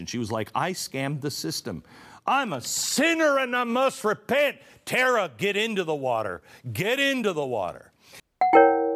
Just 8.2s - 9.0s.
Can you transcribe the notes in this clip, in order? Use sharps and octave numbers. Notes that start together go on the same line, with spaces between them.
F#5
E4 A#4 C#5 G5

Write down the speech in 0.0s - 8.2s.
She was like, I scammed the system. I'm a sinner and I must repent. Tara, get into the water. Get into the water.